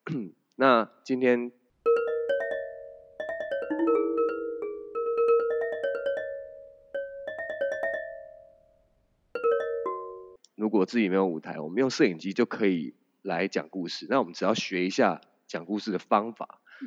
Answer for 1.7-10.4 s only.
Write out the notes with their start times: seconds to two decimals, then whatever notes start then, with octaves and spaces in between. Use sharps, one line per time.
1.86 A#4
1.96 B4
2.07 D#5
2.29 C#5
2.40 E5
2.51 D#5
3.20 D#5
3.29 E5
3.40 D#5
3.51 C#5
3.62 B4
3.70 D#4
3.79 E4
3.87 A#4
3.95 G#4
4.18 A#4
4.29 B4
4.62 G#4
4.95 A#4
5.06 A#4
5.18 A#4
5.28 A#4
5.40 B4
5.50 D#5
5.61 E5
5.72 D#5
5.84 C#5
5.95 B4
6.06 C#5
6.17 D#5
6.95 C#5
7.27 D#5
7.39 E5
7.50 D#5
7.61 C#5
7.72 D#5
7.83 E5
7.94 D#5
9.35 B4
9.44 A#4
9.51 C#5
9.60 D#5
9.86 F#4